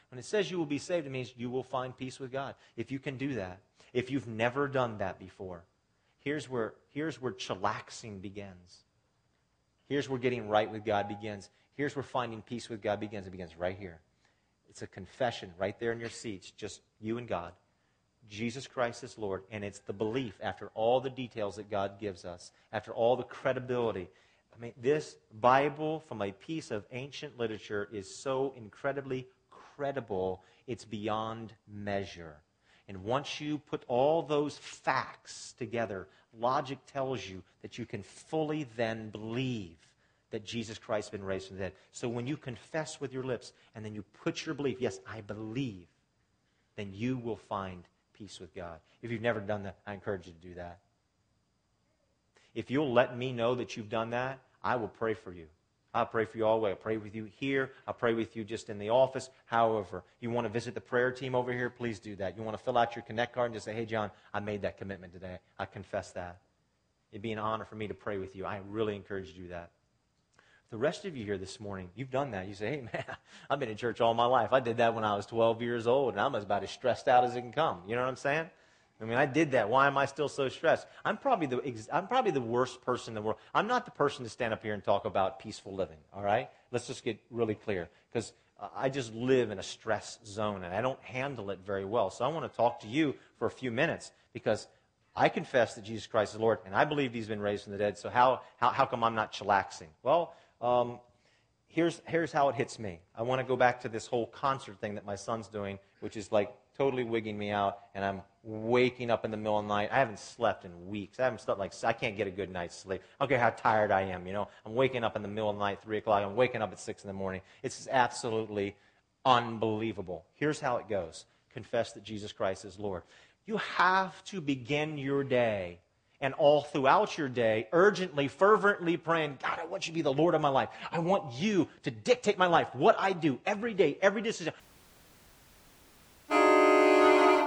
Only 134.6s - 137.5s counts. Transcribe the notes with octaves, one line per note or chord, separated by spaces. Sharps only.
D4 D#4 F4 F#4 G#4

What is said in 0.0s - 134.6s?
When it says you will be saved, it means you will find peace with God. If you can do that, if you've never done that before, here's where, here's where chillaxing begins. Here's where getting right with God begins. Here's where finding peace with God begins. It begins right here. It's a confession right there in your seats, just you and God. Jesus Christ is Lord, and it's the belief after all the details that God gives us, after all the credibility. I mean, this Bible from a piece of ancient literature is so incredibly credible, it's beyond measure. And once you put all those facts together, logic tells you that you can fully then believe that Jesus Christ has been raised from the dead. So when you confess with your lips and then you put your belief, yes, I believe, then you will find peace with God. If you've never done that, I encourage you to do that. If you'll let me know that you've done that, I will pray for you. I'll pray for you all the way. I'll pray with you here. I'll pray with you just in the office. However, you want to visit the prayer team over here, please do that. You want to fill out your Connect card and just say, hey, John, I made that commitment today. I confess that. It'd be an honor for me to pray with you. I really encourage you to do that. The rest of you here this morning, you've done that. You say, hey, man, I've been in church all my life. I did that when I was 12 years old, and I'm about as stressed out as it can come. You know what I'm saying? I mean, I did that. Why am I still so stressed? I'm probably the, I'm probably the worst person in the world. I'm not the person to stand up here and talk about peaceful living, all right? Let's just get really clear. Because I just live in a stress zone, and I don't handle it very well. So I want to talk to you for a few minutes because I confess that Jesus Christ is Lord, and I believe he's been raised from the dead. So how, how, how come I'm not chillaxing? Well, Um, here's, here's how it hits me. I want to go back to this whole concert thing that my son's doing, which is like totally wigging me out, and I'm waking up in the middle of the night. I haven't slept in weeks. I haven't slept like I can't get a good night's sleep. I don't care how tired I am. You know, I'm waking up in the middle of the night, three o'clock. I'm waking up at six in the morning. It's absolutely unbelievable. Here's how it goes: confess that Jesus Christ is Lord. You have to begin your day and all throughout your day, urgently, fervently praying, God, I want you to be the Lord of my life. I want you to dictate my life, what I do every day, every decision.